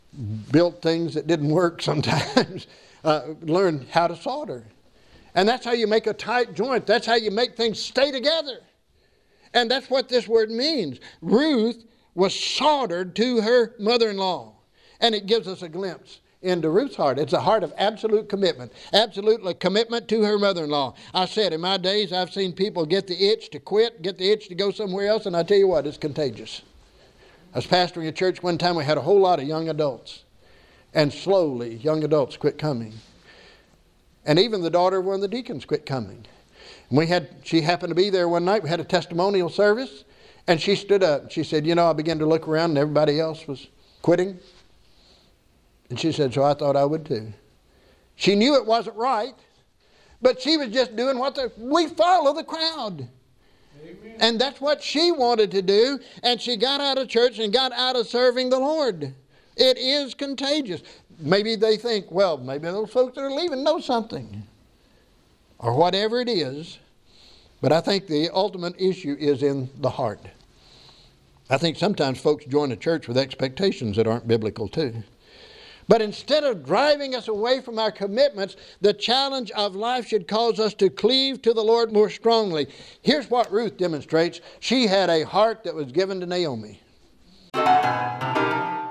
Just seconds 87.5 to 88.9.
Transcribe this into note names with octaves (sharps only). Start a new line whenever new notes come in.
C4 F#4 A4 D#5
E2 A#2 A3 F#5 G#5
G#2 B2 G#5
A2 C3
B2 D#4 G4 A#4 G#5 A#5
F3